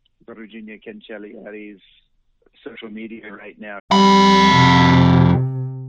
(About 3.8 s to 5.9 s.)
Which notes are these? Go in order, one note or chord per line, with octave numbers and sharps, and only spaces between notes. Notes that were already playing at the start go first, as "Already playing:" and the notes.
F2 G3 B5
C3